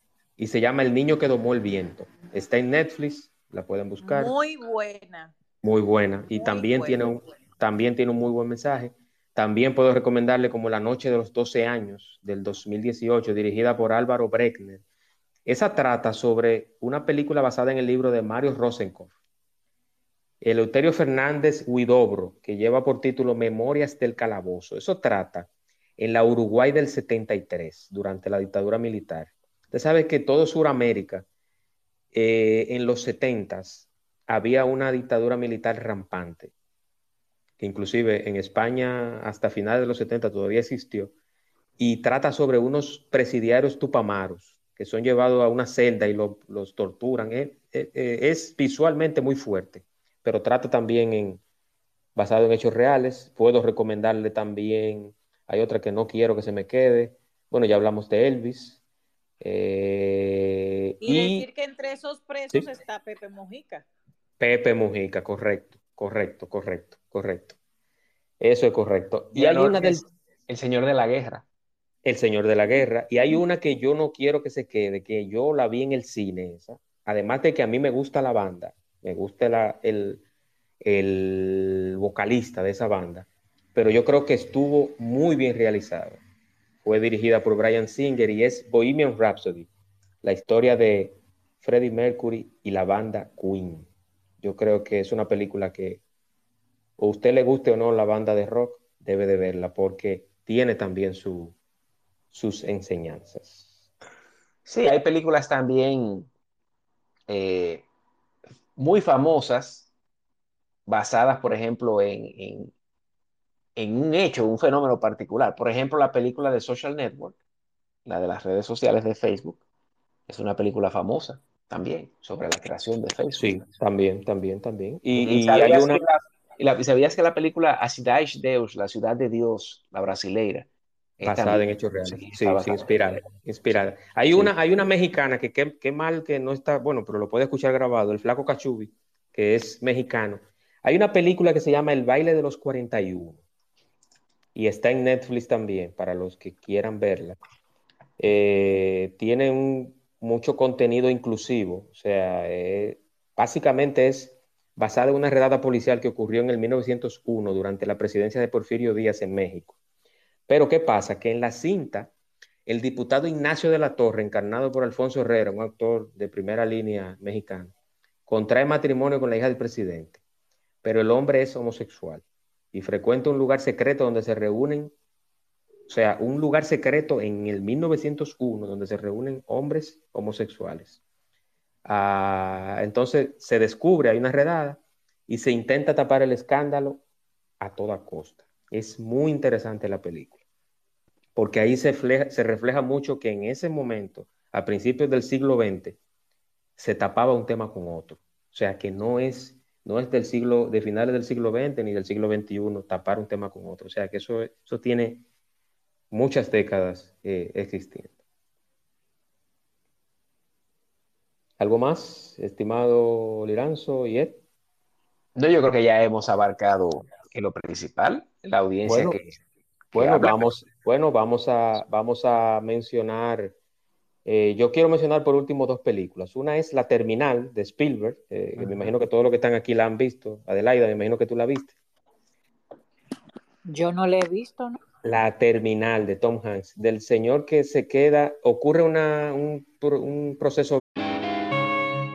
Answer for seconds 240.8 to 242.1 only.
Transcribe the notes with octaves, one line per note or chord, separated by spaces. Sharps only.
G#2 E3 C#4 D5 G5
G4 F5
C#3 C#5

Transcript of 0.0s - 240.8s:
Y se llama El niño que domó el viento. Está en Netflix, la pueden buscar. Muy buena. Muy buena. Y también, tiene un, también tiene un muy buen mensaje. También puedo recomendarle como La Noche de los 12 años del 2018, dirigida por Álvaro Breckner. Esa trata sobre una película basada en el libro de Mario Rosenkopf. Eleuterio Fernández Huidobro, que lleva por título Memorias del Calabozo. Eso trata en la Uruguay del 73, durante la dictadura militar. Usted sabe que todo Sudamérica, eh, en los 70 había una dictadura militar rampante inclusive en España hasta finales de los 70 todavía existió, y trata sobre unos presidiarios tupamaros que son llevados a una celda y los torturan. Eh, eh, eh, es visualmente muy fuerte, pero trata también en, basado en hechos reales. Puedo recomendarle también, hay otra que no quiero que se me quede. Bueno, ya hablamos de Elvis. y, decir que entre esos presos está Pepe Mujica. Pepe Mujica, correcto, correcto, correcto correcto. Eso es correcto. Y, hay una del... El Señor de la Guerra. El Señor de la Guerra. Y hay una que yo no quiero que se quede, que yo la vi en el cine, esa. Además de que a mí me gusta la banda, me gusta la, el, el vocalista de esa banda, pero yo creo que estuvo muy bien realizada. Fue dirigida por Brian Singer y es Bohemian Rhapsody, la historia de Freddie Mercury y la banda Queen. Yo creo que es una película que o usted le guste o no la banda de rock, debe de verla porque tiene también su, sus enseñanzas. Sí, hay películas también eh, muy famosas, basadas, por ejemplo, en, en, un hecho, un fenómeno particular. Por ejemplo, la película de Social Network, la de las redes sociales de Facebook, es una película famosa también sobre la creación de Facebook. Sí, también, también, también. Y, hay una... Y, sabías que la película A Cidade Deus, la ciudad de Dios, la brasileira, basada en hechos reales. Sí, sí, inspirada, inspirada. Hay una, hay una mexicana que qué mal que no está, bueno, pero lo puede escuchar grabado, el flaco Cachubi, que es mexicano. Hay una película que se llama El baile de los 41 y está en Netflix también para los que quieran verla. Eh, tiene un, mucho contenido inclusivo, o sea, eh, básicamente es basada en una redada policial que ocurrió en el 1901 durante la presidencia de Porfirio Díaz en México. Pero ¿qué pasa? Que en la cinta, el diputado Ignacio de la Torre, encarnado por Alfonso Herrera, un actor de primera línea mexicano, contrae matrimonio con la hija del presidente, pero el hombre es homosexual y frecuenta un lugar secreto donde se reúnen, o sea, un lugar secreto en el 1901 donde se reúnen hombres homosexuales. Ah, entonces se descubre, hay una redada y se intenta tapar el escándalo a toda costa. Es muy interesante la película, porque ahí se, refleja mucho que en ese momento, a principios del siglo XX, se tapaba un tema con otro. O sea, que no es, no es del siglo, de finales del siglo XX ni del siglo XXI tapar un tema con otro. O sea, que eso, eso tiene muchas décadas eh, existiendo. ¿Algo más, estimado Liranzo y Ed? No, yo creo que ya hemos abarcado lo principal, la audiencia que, Bueno, vamos, bueno vamos, a, vamos a mencionar, eh, yo quiero mencionar por último dos películas. Una es La Terminal de Spielberg, eh, que me imagino que todos los que están aquí la han visto. Adelaida, me imagino que tú la viste. Yo no la he visto, ¿no? La Terminal de Tom Hanks, del señor que se queda, ocurre una, un, un proceso